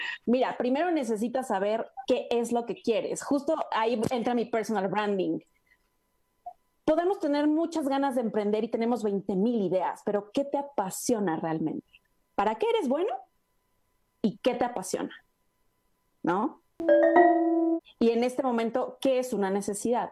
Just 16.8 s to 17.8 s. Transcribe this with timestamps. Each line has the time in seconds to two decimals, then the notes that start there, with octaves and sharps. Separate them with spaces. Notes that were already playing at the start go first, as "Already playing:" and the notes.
Already playing: E4
16.89 D5
17.03 E5
17.16 F4 F5